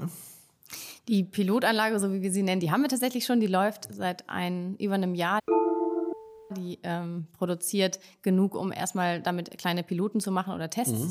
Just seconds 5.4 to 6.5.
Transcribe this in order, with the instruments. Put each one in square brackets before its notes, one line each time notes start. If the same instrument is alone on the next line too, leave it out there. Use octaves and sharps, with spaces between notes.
[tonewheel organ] E4 F4 [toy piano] A4 A5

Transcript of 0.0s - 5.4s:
Ne? Die Pilotanlage, so wie wir sie nennen, die haben wir tatsächlich schon. Die läuft seit ein, über einem Jahr.